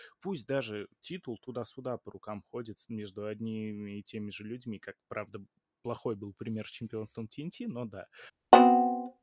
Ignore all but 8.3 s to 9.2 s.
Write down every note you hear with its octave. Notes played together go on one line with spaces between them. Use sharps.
B3 C4 F#4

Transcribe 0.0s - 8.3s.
Пусть даже титул туда-сюда по рукам ходит между одними и теми же людьми, как, правда, плохой был пример с чемпионством TNT, но да.